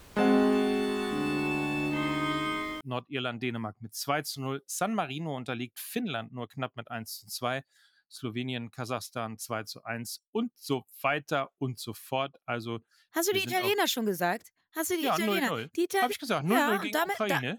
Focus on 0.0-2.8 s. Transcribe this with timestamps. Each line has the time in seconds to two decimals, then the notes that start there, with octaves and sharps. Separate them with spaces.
0.16 G#3 C4 F#4 F#5 A5
1.11 D2
1.92 D#4 C6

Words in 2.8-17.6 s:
Nordirland, Dänemark mit 2 zu 0. San Marino unterliegt Finnland nur knapp mit 1 zu 2. Slowenien, Kasachstan 2 zu 1 und so weiter und so fort. Also Hast du die Italiener schon gesagt? Hast du die ja, Italiener? 0 -0. Die Italiener. Habe ich gesagt, 0-0 ja, gegen damit, Ukraine.